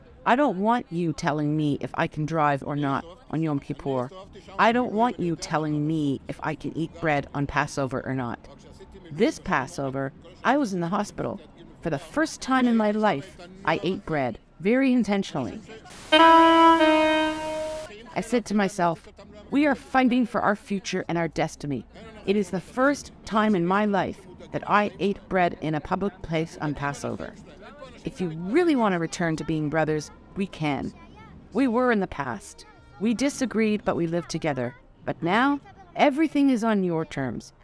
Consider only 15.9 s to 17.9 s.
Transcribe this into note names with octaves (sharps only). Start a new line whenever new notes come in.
D#4
E4
D#4